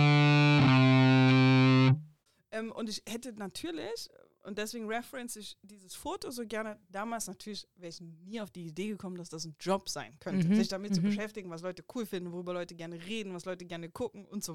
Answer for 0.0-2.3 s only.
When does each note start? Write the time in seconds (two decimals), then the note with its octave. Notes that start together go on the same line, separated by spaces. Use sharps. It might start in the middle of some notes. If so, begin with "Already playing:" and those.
Already playing: D3
0.59 C3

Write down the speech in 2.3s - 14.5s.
Ähm, und ich hätte natürlich, und deswegen reference ich dieses Foto so gerne, damals natürlich wäre ich nie auf die Idee gekommen, dass das ein Job sein könnte, Mhm, sich damit zu mhm. beschäftigen, was Leute cool finden, worüber Leute gerne reden, was Leute gerne gucken und so